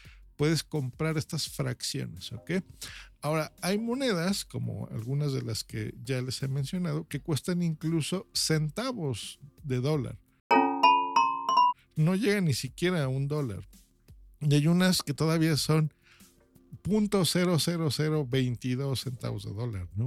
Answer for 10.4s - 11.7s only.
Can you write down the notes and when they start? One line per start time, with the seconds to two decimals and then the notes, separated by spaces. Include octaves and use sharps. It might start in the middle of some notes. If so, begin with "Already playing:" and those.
10.51 C#4 F4 A4 C#5 G#5 A#5
10.83 A5 B5
11.16 A#5 C6
11.49 C6
11.57 B5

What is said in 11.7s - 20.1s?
No llegan ni siquiera a un dólar. Y hay unas que todavía son 0.00022 centavos de dólar, ¿no?